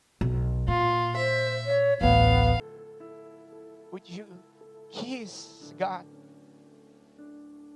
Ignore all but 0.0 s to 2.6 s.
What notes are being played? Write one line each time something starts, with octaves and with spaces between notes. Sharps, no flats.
B1
A#2 F4
C5 E5
C#5
A1 D2 B3 F5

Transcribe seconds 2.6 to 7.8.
Would you kiss God?